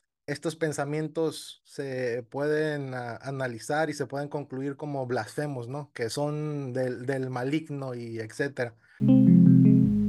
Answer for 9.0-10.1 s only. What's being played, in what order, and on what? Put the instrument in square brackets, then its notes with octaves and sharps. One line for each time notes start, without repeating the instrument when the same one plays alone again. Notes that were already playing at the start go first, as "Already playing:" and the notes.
Already playing: [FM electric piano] C3 G#3
C4
F3
C3
G#3
G#1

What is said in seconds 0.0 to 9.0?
estos pensamientos se pueden ah, analizar y se pueden concluir como blasfemos, ¿no? Que son del, del maligno y etcétera.